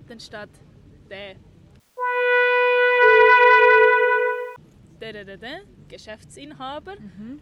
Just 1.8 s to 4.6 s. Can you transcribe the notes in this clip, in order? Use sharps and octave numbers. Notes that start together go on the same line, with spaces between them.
B4
A4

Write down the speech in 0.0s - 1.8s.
dann steht der,